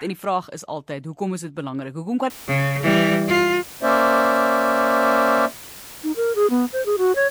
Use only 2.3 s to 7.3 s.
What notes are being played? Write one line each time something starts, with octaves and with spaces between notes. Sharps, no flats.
C#3
E3 G3
F4
A#3 C#4 C5 D5 E5
D#4
A#4
G#4
B3
C5
G#4
F#4
C#5